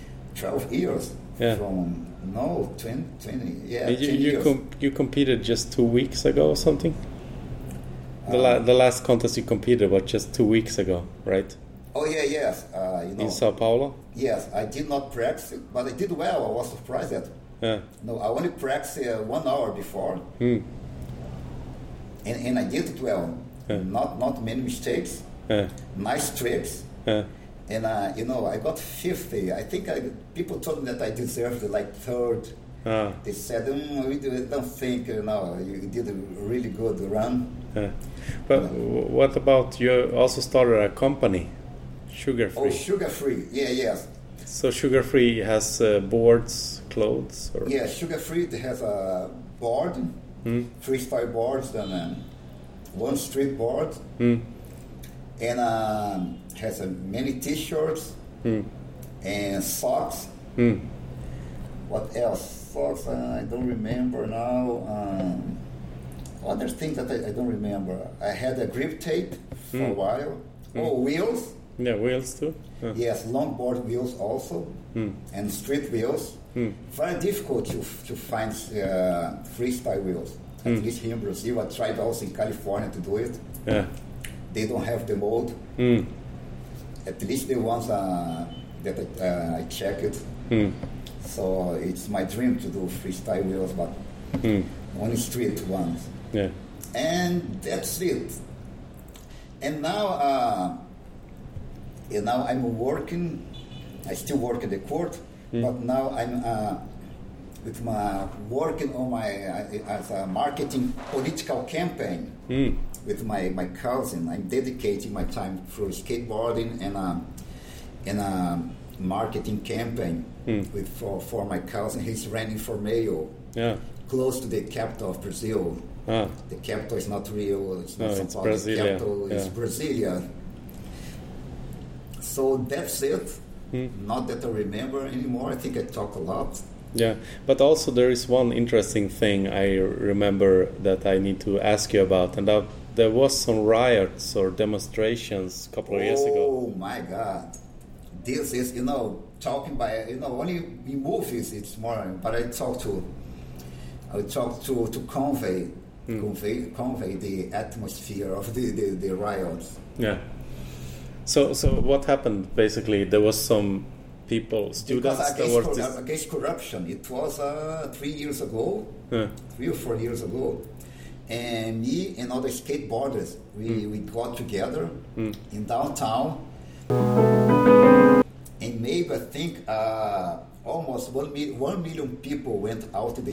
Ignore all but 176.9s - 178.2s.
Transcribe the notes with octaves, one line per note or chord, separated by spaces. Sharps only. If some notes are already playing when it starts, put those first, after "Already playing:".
Already playing: B2 G#4
G#3
B2 A3 A4
G#3
D3 B3 B4
G#3 B3 B4
D3 C4 C5
G#3